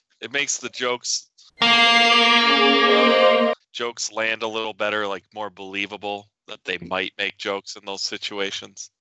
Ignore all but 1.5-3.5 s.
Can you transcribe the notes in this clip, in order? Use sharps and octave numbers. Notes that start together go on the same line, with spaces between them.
A#3 C7
C#4 G#4
C5 D#5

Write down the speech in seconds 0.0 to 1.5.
It makes the jokes